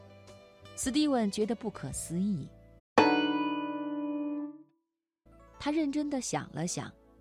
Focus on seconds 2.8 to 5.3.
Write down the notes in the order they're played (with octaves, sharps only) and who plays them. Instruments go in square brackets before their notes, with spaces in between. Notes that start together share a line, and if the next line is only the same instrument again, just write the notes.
[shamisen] D3 F#3 A5 [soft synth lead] D4 [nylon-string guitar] D#4 [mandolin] B4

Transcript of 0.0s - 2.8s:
斯蒂文觉得不可思议，